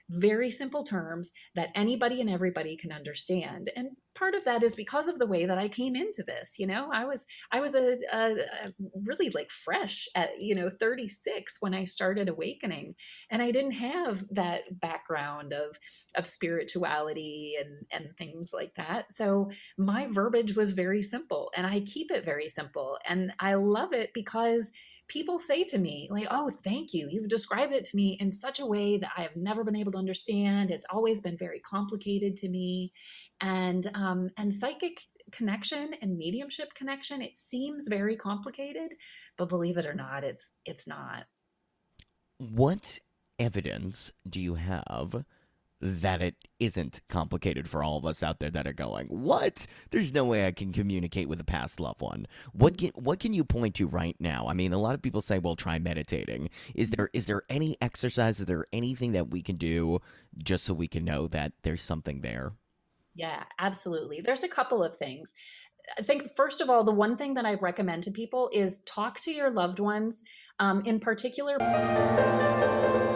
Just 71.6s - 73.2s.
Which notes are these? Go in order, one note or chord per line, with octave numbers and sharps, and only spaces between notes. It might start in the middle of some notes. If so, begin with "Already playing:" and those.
Already playing: A#2 A3 F5 G5
D#5
A#2 A3 D5
C5
D5
A#2 A3 C5
C5
C5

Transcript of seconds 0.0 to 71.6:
very simple terms that anybody and everybody can understand. And part of that is because of the way that I came into this. You know, I was I was a, a, a, really like fresh at you know 36 when I started awakening, and I didn't have that background of of spirituality and and things like that. So my verbiage was very simple, and I keep it very simple, and I love it because people say to me, like, oh, thank you. You've described it to me in such a way that I have never been able to understand. It's always been very complicated to me and um, and psychic connection and mediumship connection it seems very complicated but believe it or not it's it's not what evidence do you have that it isn't complicated for all of us out there that are going, "What? There's no way I can communicate with a past loved one." What can what can you point to right now? I mean, a lot of people say, "Well, try meditating." Is there is there any exercise? Is there anything that we can do just so we can know that there's something there? Yeah, absolutely. There's a couple of things. I think, first of all, the one thing that I recommend to people is talk to your loved ones um, in particular